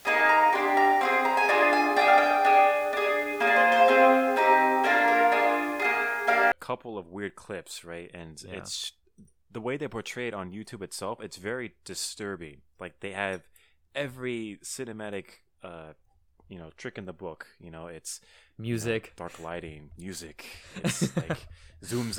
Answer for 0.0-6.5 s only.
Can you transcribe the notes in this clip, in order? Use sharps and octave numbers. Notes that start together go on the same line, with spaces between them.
A#3 D#4 G#4
A#5
D4 G4 C6
A#5
C4 F4 G#4 C6
A#5
G#5
D4 F4 G#4 A#5
G#5
D4 F4 G#4 G5
F5
G5
D4 G#4
D4 G#4
A#3 F4 G#4
D5
C5
C5
C4 F4 G#4
C4 D#4 G4
A#3 D4 F4 A#4
A#4
D4 F4 G#4
A#3 F4 G#4
A#3 D4 G4 F5